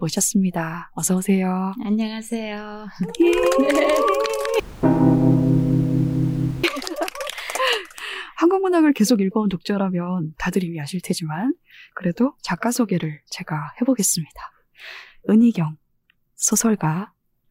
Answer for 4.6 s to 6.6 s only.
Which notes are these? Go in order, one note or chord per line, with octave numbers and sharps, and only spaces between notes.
C3 E3 C4 D#4 B4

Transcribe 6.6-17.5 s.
한국 문학을 계속 읽어온 독자라면 다들 이미 아실 테지만 그래도 작가 소개를 제가 해보겠습니다. 은희경, 소설가,